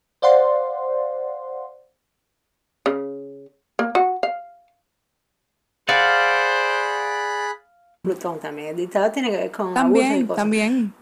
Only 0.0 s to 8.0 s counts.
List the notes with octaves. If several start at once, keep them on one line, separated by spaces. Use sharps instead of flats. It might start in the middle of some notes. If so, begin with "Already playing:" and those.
C5 D5 F5 F#5 C6
C#3
A#3
F#4
F5
G#4 C5 D5 F5 F#5 B5 F#6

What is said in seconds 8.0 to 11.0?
Plutón también. El dictado tiene que ver con también, también.